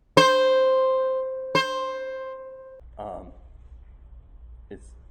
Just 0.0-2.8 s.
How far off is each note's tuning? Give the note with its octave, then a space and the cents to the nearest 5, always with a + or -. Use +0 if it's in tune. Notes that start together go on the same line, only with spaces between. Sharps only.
C5 +0
C5 +10